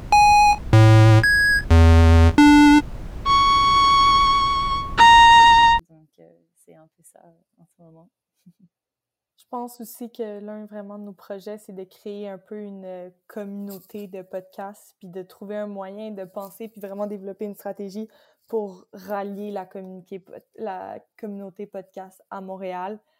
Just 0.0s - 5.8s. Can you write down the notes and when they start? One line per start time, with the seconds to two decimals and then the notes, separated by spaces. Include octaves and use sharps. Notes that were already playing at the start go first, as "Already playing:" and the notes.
0.12 G#5
0.73 A2
1.24 G#6
1.71 E2
2.38 D4
3.27 C#6
4.98 A#5